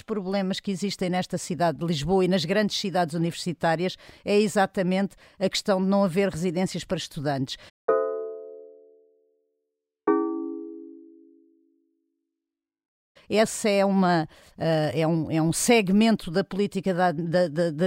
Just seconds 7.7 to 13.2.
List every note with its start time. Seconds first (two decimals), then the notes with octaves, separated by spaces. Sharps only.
7.88 D4 F#4 A4 C5 E5
10.07 C#4 E4 G#4